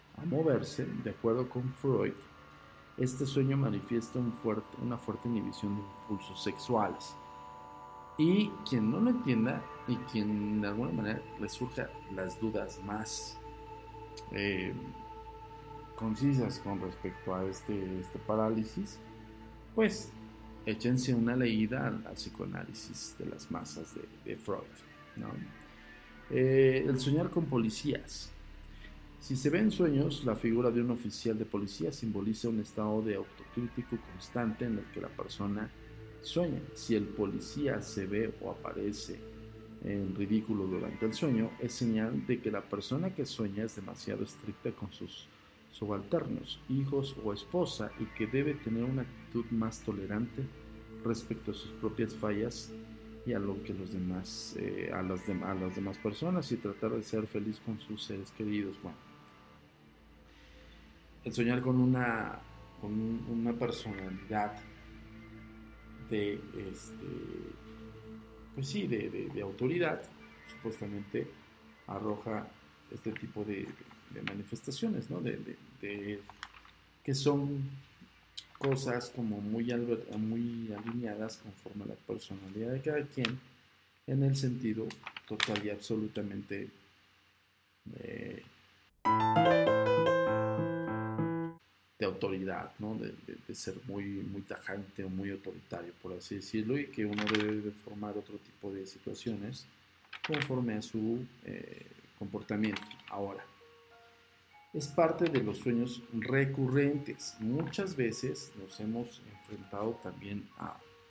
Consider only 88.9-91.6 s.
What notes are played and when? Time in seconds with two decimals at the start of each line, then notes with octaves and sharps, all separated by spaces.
89.05 A2 B5
89.20 A5
89.36 E3 F5
89.45 C5
89.51 D5
89.66 A2 C5
89.86 B4
89.97 E3
90.06 C5
90.27 A2
90.58 E3
90.87 A2
91.18 E3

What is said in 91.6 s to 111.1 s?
autoridad, ¿no? de, ser muy, muy tajante o muy autoritario, por así decirlo, y que uno debe de formar otro tipo de situaciones conforme a su eh, comportamiento. Ahora, es parte de los sueños recurrentes. Muchas veces nos hemos enfrentado también a